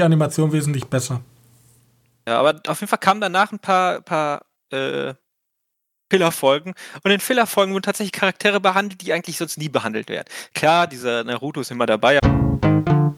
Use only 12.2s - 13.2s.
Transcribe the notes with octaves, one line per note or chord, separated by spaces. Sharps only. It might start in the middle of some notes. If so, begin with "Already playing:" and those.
E1 C2 A2 C#3
G#2 D#3
D3 F3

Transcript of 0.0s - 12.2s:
Animationen wesentlich besser. Ja, aber auf jeden Fall kamen danach ein paar, paar äh, Filler-Folgen. Und in Filler-Folgen wurden tatsächlich Charaktere behandelt, die eigentlich sonst nie behandelt werden. Klar, dieser Naruto ist immer dabei,